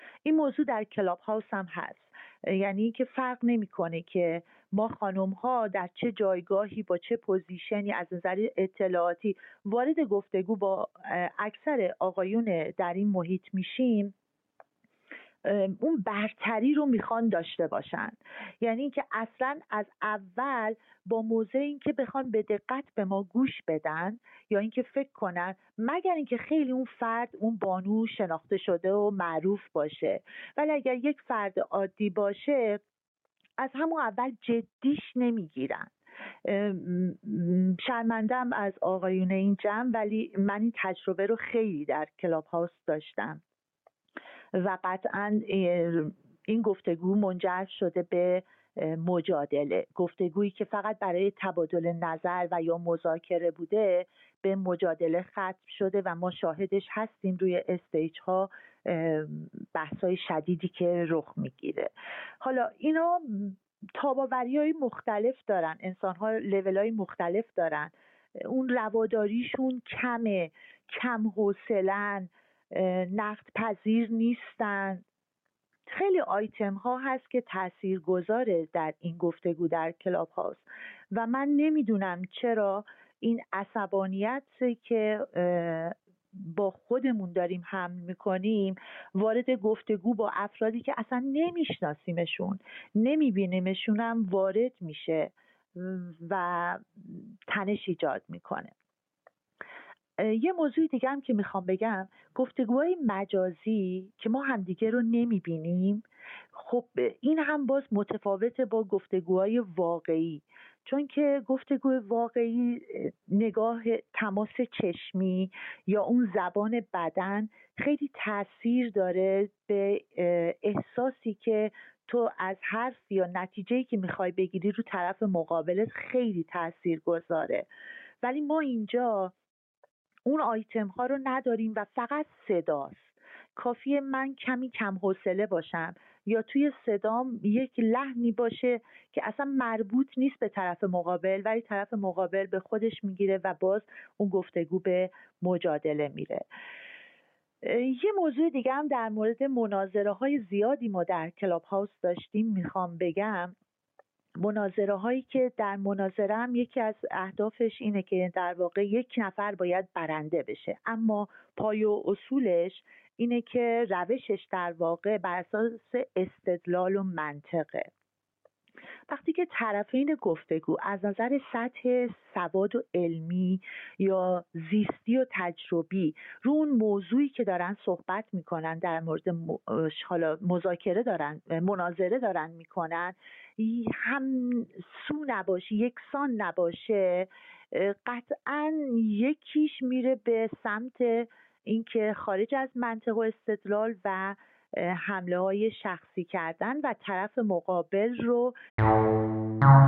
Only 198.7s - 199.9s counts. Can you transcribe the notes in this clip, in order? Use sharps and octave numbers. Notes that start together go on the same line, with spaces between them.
A2
C#3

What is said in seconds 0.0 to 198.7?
این موضوع در Clubhouse هم هست. یعنی که فرق نمی‌کنه که ما خانم ها در چه جایگاهی با چه position ی از نظر اطلاعاتی وارد گفتگو با اکثر آقایون در این محیط میشیم. اون برتری رو می‌خوان داشته باشن. یعنی اینکه اصلا از اول با موضع اینکه بخوان به دقت به ما گوش بدن یا اینکه فکر کنن مگر اینکه خیلی اون فرد اون بانو شناخته شده و معروف باشه. ولی اگر یک فرد عادی باشه از همون اول جدیش نمی‌گیرن. شرمندم از آقایون این جمع ولی من این تجربه رو خیلی در کلاب هاوس داشتم. و قطعا این گفتگو منجر شده به مجادله. گفتگویی که فقط برای تبادل نظر و یا مذاکره بوده به مجادله ختم شده و ما شاهدش هستیم روی stage ها بحث های شدیدی که رخ می‌گیره. حالا اینا تاب‌آوری های مختلف دارن انسان ها لیول های مختلف دارن. اون رواداریشون کمه کم حوصلن. نقد پذیر نیستن. خیلی آیتم ها هست که تأثیر گذاره در این گفتگو در Clubhouse است. و من نمی‌دونم چرا این عصبانیت که با خودمون داریم حمل می‌کنیم وارد گفتگو با افرادی که اصلا نمیشناسیمشون نمیبینیمشون هم وارد میشه و تنش ایجاد می‌کنه. یه موضوع دیگه هم که می‌خوام بگم گفتگوهای مجازی که ما همدیگه رو نمی‌بینیم خب این هم باز متفاوته با گفتگوهای واقعی. چون که گفتگو واقعی نگاه تماس چشمی یا اون زبان بدن خیلی تاثیر داره به احساسی که تو از حرف یا نتیجه که می‌خوای بگیری رو طرف مقابلت خیلی تاثیر گذاره ولی ما اینجا اون آیتم ها رو نداریم و فقط صداست. کافیه من کمی کم حوصله باشم یا توی صدام یک لحنی باشه که اصلا مربوط نیست به طرف مقابل ولی طرف مقابل به خودش می‌گیره و باز اون گفتگو به مجادله میره. یه موضوع دیگه هم در مورد مناظره های زیادی ما در کلاب هاوس داشتیم می‌خوام بگم. مناظره هایی که در مناظره هم یکی از اهدافش اینه که در واقع یک نفر باید برنده بشه. اما پای و اصولش اینه که روشش در واقع بر اساس استدلال و منطقه. وقتی که طرفین گفتگو از نظر سطح سواد و علمی یا زیستی و تجربی رو اون موضوعی که دارن صحبت می‌کنن در مورد حالا مذاکره دارن مناظره دارن می‌کنن هم سو نباشه یکسان نباشه قطعا یکیش میره به سمت اینکه خارج از منطق و استدلال و حمله های شخصی کردن و طرف مقابل رو